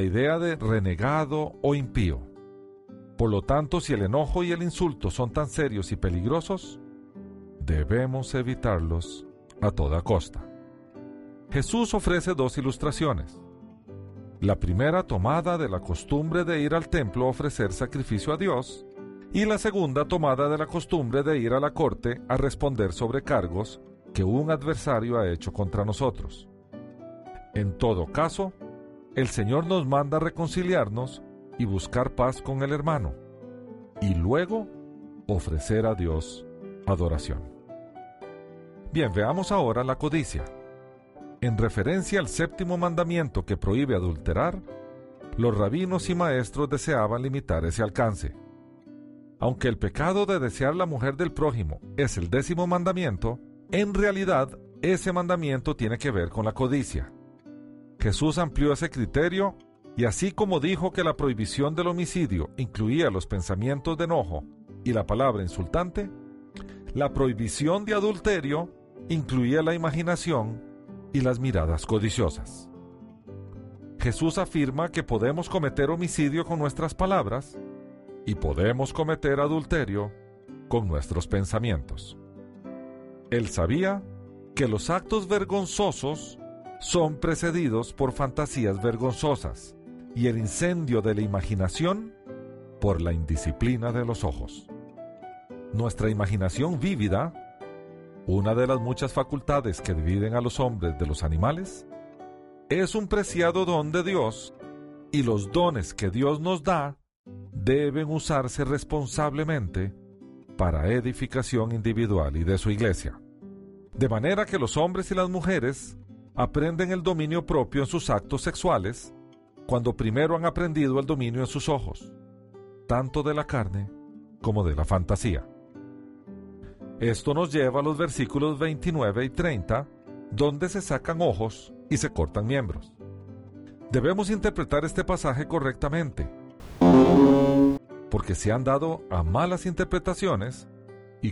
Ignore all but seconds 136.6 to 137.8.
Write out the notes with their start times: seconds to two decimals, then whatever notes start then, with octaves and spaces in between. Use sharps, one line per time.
136.81 F2
136.92 C3
137.04 F2
137.15 C#3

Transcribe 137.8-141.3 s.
porque se han dado a malas interpretaciones y